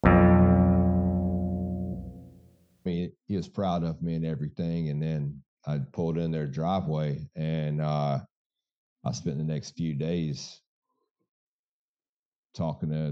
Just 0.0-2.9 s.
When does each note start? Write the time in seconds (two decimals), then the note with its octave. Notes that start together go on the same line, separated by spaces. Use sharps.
0.04 B1 F2